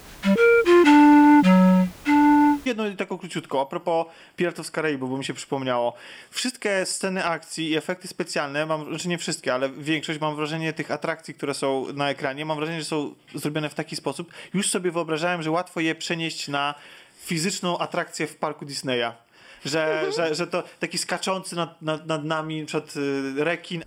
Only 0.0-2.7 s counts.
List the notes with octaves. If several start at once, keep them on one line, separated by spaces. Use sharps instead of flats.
G3
A#4
F4
D4
F#3
D4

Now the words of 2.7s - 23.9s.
Jedno i taką króciutko. A propos Piratów z Karaibu, bo mi się przypomniało. Wszystkie sceny akcji i efekty specjalne, mam, znaczy nie wszystkie, ale większość, mam wrażenie tych atrakcji, które są na ekranie, mam wrażenie, że są zrobione w taki sposób. Już sobie wyobrażałem, że łatwo je przenieść na fizyczną atrakcję w parku Disneya. Że, że, że to taki skaczący nad, nad, nad nami przed y, rekin.